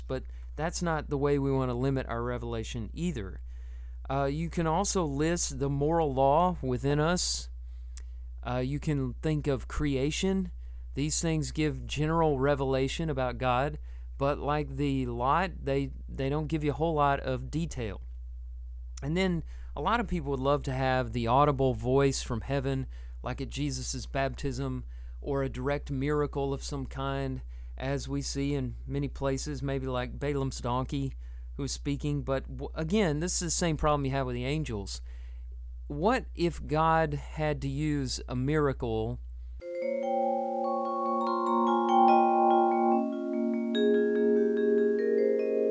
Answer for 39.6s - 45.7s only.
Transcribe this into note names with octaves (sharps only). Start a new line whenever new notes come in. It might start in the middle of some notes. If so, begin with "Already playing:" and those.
F4 C5
C5
A#3 C#5
F4 G5
A#3 G#5
F4
A#3 C#6
F4 C#6
A#3 C#6
A#5
F4 C6
A#3 A#5
F4 G#5
A#3 G5
F4 D#5
A#3
F4
A#3
C#4
F4
A#3
A#3
C#4 G#4
F4 G#4
A#3 G#4
A#3 G4
C#4 G#4
F4 G#4
A#3 A#4
A#3 C5
C#4 D#5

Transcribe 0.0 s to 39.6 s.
But that's not the way we want to limit our revelation either. Uh, you can also list the moral law within us. Uh, you can think of creation. These things give general revelation about God, but like the lot, they, they don't give you a whole lot of detail. And then a lot of people would love to have the audible voice from heaven, like at Jesus' baptism, or a direct miracle of some kind, as we see in many places, maybe like Balaam's donkey who's speaking. But again, this is the same problem you have with the angels. What if God had to use a miracle